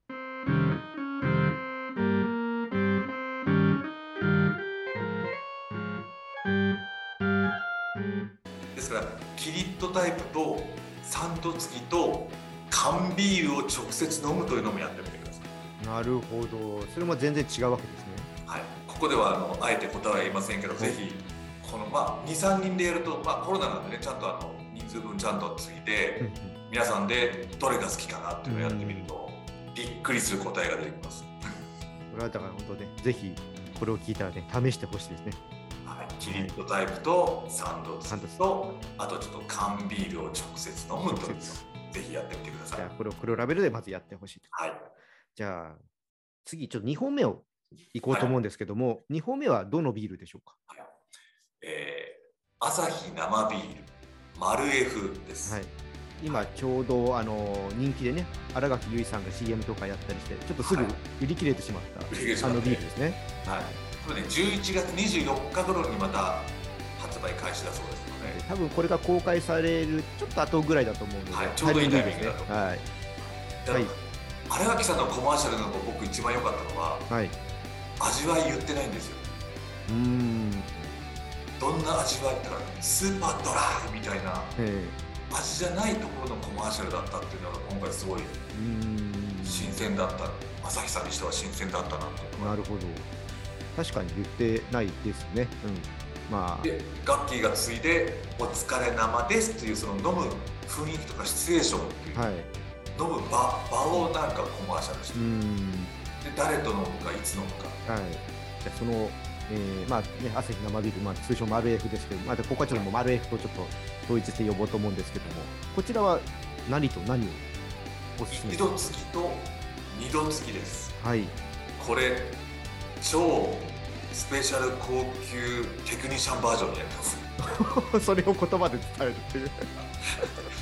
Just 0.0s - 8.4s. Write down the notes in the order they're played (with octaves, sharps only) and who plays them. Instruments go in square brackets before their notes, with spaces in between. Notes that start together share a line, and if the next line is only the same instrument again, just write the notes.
[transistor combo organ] C4
F2 C3 D#3 G3 C#4
D#4
C#4
F2 C3 D#3 G3 C4
G2 G3 A#3
G2 G3 C4
C4
G2 D#3 G3 C#4
D#4
G4
G2 D#3 G3 F4
G4
C5
G#2 F3 A#4
C5
C#5
G#2 F3
G#5
G2 G3 G5
G2 G3 F5
G#5
G5
F5
G#2 G3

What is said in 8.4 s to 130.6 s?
ですからキリッとタイプとサンド付きと缶ビールを直接飲むというのもやってみてください。なるほど。それも全然違うわけですね。はい、ここではあのあえて答えは言いませんけど、ぜひ この、まあ、23人でやると、まあ、コロナなんでねちゃんとあの人数分ちゃんとついて、皆さんでどれが好きかなっていうのをやってみると、びっくりする答えが出てきます、これはだから本当ねぜひこれを聞いたらね試してほしいですね。はい、キリッとタイプとサンドサンド付きとあとちょっと缶ビールを直接飲むとぜひやってみてください。じゃあこれを黒ラベルでまずやってほしいと。はい。じゃあ 次ちょっと2本目を いこうと思うんですけども、2本目はどのビールでしょうか？えー、朝日生ビールマルエフです、はい、今ちょうどあの人気でね 新垣結衣さんが CM とかやったりしてちょっとすぐはい。売り切れてしまった、売り切れてしまあのビールですね。はい、これね11月24日頃にまた 発売開始だそうですので、多分これが公開されるちょっと後ぐらいだと思うので、はいちょうどいいタイミングだと。ですね。はい。ではい。新垣さんのコマーシャルの僕一番良かったのははい。味わい言ってないんですよ。うーん。どんな味わいってからスーパードライみたいなえ味じゃないところのコマーシャルだったっていうのが今回すごい。新鮮だった朝日さんにしては新鮮だったなとなるほど。確かに言ってないですね。うん。まあ。でガッキーがついで「お疲れ生です」っていうその飲む雰囲気とかシチュエーションっていう、はい。飲む場場をなんかコマーシャルして。で誰と飲むかいつ飲むかはい。じゃあその、えーまあね、朝日生ビール、まあ、通称マルエフですけど、またここはちょっとマルエフとちょっと統一して呼ぼうと思うんですけども、こちらは何と何をおすすめ一度付きと二度付きですはい。これ超スペシャル高級テクニシャンバージョンになりますそれを言葉で伝えるっていう。